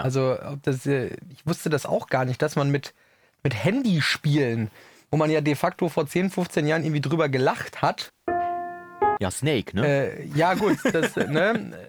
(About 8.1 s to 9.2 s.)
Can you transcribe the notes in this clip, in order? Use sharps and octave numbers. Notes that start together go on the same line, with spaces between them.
F4
G#4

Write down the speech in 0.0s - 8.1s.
Also, das, äh, ich wusste das auch gar nicht, dass man mit, mit Handyspielen, wo man ja de facto vor 10, 15 Jahren irgendwie drüber gelacht hat.